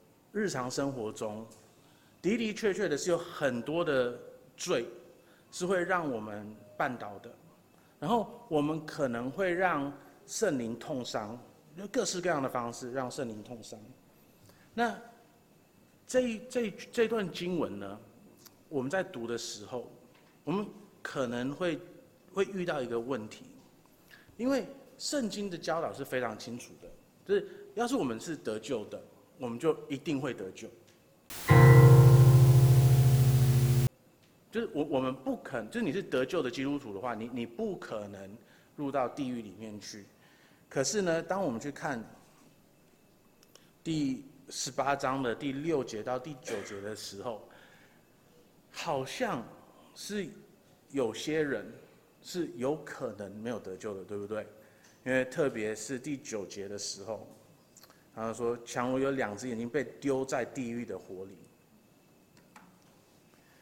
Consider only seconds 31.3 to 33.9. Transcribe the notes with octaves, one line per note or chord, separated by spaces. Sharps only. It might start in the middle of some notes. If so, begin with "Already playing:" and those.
D#1 C3 A#4 C6 B6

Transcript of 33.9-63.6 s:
就是我我们不可能，就是你是得救的基督徒的话，你你不可能入到地狱里面去。可是呢，当我们去看第十八章的第六节到第九节的时候，好像是有些人是有可能没有得救的，对不对？因为特别是第九节的时候，然后说，强如有两只眼睛被丢在地狱的火里。